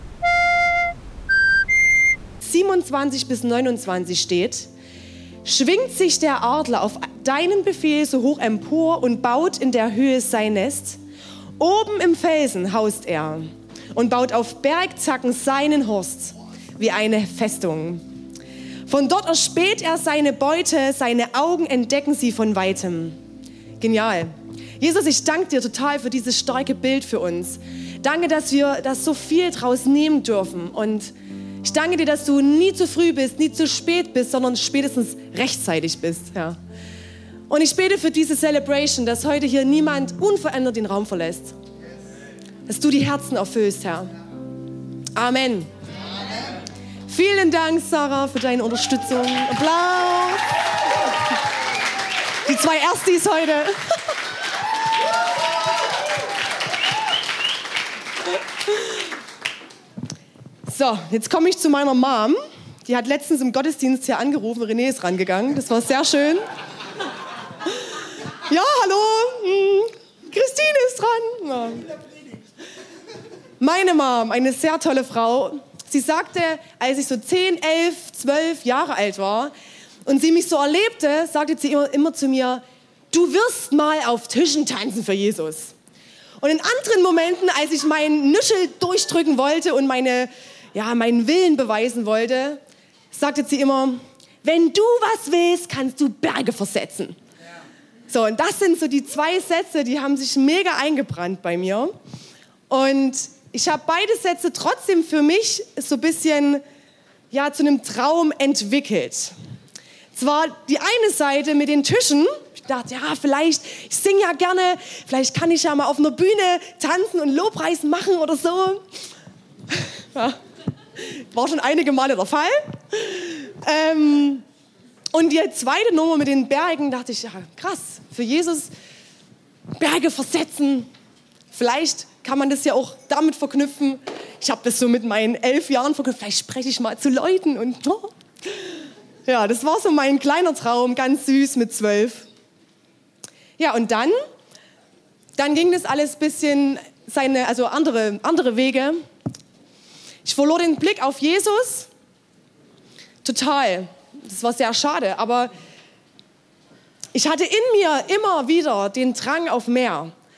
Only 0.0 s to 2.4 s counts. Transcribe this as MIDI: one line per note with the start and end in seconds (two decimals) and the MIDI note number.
0.22 0.89 77
1.29 1.62 91
1.69 2.12 96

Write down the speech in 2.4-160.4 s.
27 bis 29 steht, schwingt sich der Adler auf deinen Befehl so hoch empor und baut in der Höhe sein Nest. Oben im Felsen haust er und baut auf Bergzacken seinen Horst wie eine Festung. Von dort erspäht er seine Beute, seine Augen entdecken sie von weitem. Genial. Jesus, ich danke dir total für dieses starke Bild für uns. Danke, dass wir das so viel draus nehmen dürfen. Und ich danke dir, dass du nie zu früh bist, nie zu spät bist, sondern spätestens rechtzeitig bist. Ja. Und ich bete für diese Celebration, dass heute hier niemand unverändert den Raum verlässt. Dass du die Herzen erfüllst, Herr. Amen. Vielen Dank, Sarah, für deine Unterstützung. Applaus. Die zwei Erstis heute. So, jetzt komme ich zu meiner Mom. Die hat letztens im Gottesdienst hier angerufen. René ist rangegangen. Das war sehr schön. Ja, hallo. Hm, Christine ist dran. Meine Mom, eine sehr tolle Frau. Sie sagte, als ich so 10, 11, 12 Jahre alt war und sie mich so erlebte, sagte sie immer, immer zu mir, du wirst mal auf Tischen tanzen für Jesus. Und in anderen Momenten, als ich meinen Nüschel durchdrücken wollte und meine, ja, meinen Willen beweisen wollte, sagte sie immer, wenn du was willst, kannst du Berge versetzen. So, und das sind so die zwei Sätze, die haben sich mega eingebrannt bei mir. Und ich habe beide Sätze trotzdem für mich so ein bisschen ja, zu einem Traum entwickelt. Zwar die eine Seite mit den Tischen, ich dachte, ja, vielleicht, ich singe ja gerne, vielleicht kann ich ja mal auf einer Bühne tanzen und Lobpreis machen oder so. Ja, war schon einige Male der Fall. Ähm, und die zweite Nummer mit den Bergen, dachte ich, ja, krass, für Jesus Berge versetzen. Vielleicht kann man das ja auch damit verknüpfen. Ich habe das so mit meinen elf Jahren verknüpft. Vielleicht spreche ich mal zu Leuten und oh. ja, das war so mein kleiner Traum, ganz süß mit zwölf. Ja, und dann, dann ging das alles ein bisschen seine, also andere, andere Wege. Ich verlor den Blick auf Jesus. Total. Das war sehr schade, aber ich hatte in mir immer wieder den Drang auf mehr.